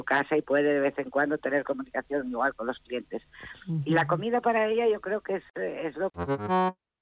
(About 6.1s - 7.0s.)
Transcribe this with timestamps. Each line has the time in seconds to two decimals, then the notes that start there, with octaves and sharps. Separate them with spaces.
6.17 F2
6.27 C#3
6.37 G#2
6.48 F#3